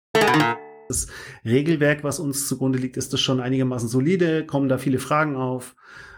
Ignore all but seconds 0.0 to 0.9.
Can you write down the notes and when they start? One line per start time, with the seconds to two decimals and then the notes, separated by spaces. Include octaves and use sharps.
0.15 A3
0.21 G#3
0.27 B2
0.34 D#3
0.40 A#2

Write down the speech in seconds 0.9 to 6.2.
das Regelwerk, was uns zugrunde liegt, ist das schon einigermaßen solide, kommen da viele Fragen auf.